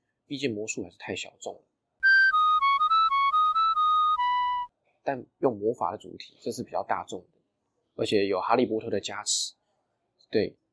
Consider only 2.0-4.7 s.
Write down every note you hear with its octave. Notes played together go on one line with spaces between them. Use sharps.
G6
D#6
C#6
D#6
E6
C#6
D#6
E6
D#6
B5